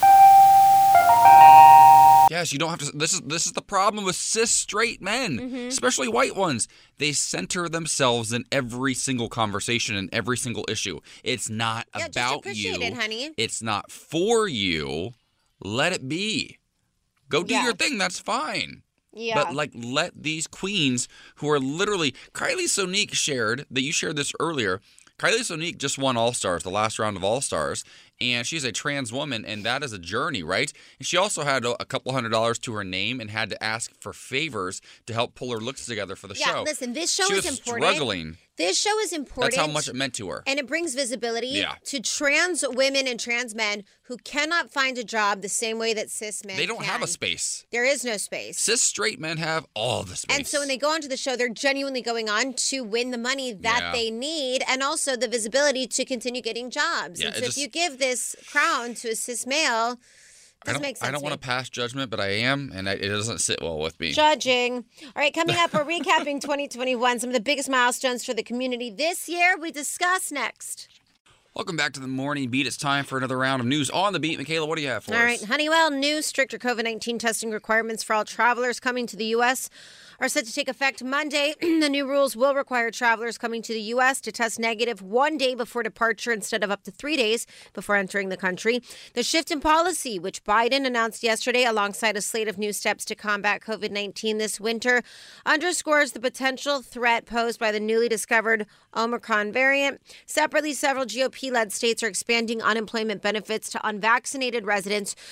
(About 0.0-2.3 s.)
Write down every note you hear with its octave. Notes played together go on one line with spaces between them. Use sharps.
G5
F5
A#5
G5
A#5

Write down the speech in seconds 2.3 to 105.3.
Yes, you don't have to. This is this is the problem with cis straight men, Mm-hmm. especially white ones. They center themselves in every single conversation and every single issue. It's not Yeah, about you, it, honey. It's not for you. Let it be. Go do Yeah. your thing. That's fine. Yeah. But like, let these queens who are literally Kylie Sonique shared that you shared this earlier. Kylie Sonique just won All Stars, the last round of All Stars, and she's a trans woman, and that is a journey, right? And she also had a, couple hundred dollars to her name and had to ask for favors to help pull her looks together for the yeah, show. listen, this show she is important. struggling. This show is important. That's how much it meant to her. And it brings visibility Yeah. to trans women and trans men who cannot find a job the same way that cis men they don't have a space. There is no space. Cis straight men have all the space. And so when they go onto the show, they're genuinely going on to win the money that Yeah. they need and also the visibility to continue getting jobs. Yeah, and so just- if you give this crown to a cis male, I don't, make sense. I don't to want to pass judgment, but I am, and I, it doesn't sit well with me. Judging. All right, coming up, we're recapping 2021, some of the biggest milestones for the community this year. We discuss next. Welcome back to the morning beat. It's time for another round of news on the beat. Michaela, what do you have for All us? right, Honeywell new stricter COVID 19 testing requirements for all travelers coming to the U.S. are set to take effect Monday. the new rules will require travelers coming to the U.S. to test negative one day before departure instead of up to three days before entering the country. The shift in policy, which Biden announced yesterday alongside a slate of new steps to combat COVID 19 this winter, underscores the potential threat posed by the newly discovered Omicron variant. Separately, several GOP led states are expanding unemployment benefits to unvaccinated residents